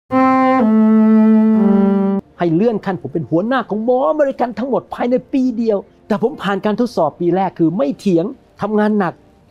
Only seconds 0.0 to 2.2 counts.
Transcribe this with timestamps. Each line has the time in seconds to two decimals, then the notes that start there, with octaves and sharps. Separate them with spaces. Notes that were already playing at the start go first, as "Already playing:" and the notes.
0.13 C4
0.61 A3
1.56 G3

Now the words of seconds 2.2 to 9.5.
ให้เลื่อนขั้นผมเป็นหัวหน้าของหมออเมริกันทั้งหมดภายในปีเดียวแต่ผมผ่านการทดสอบปีแรกคือไม่เถียงทำงานหนัก